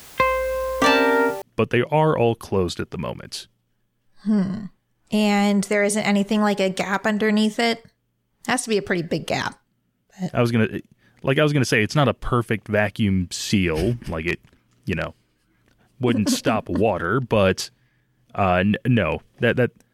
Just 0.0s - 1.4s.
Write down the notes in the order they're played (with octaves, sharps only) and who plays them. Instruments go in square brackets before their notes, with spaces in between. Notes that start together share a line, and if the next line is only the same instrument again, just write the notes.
[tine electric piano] A#1 [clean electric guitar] C5
[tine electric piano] C4 C#4 E5 [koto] G4 D5 A5 [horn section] A#4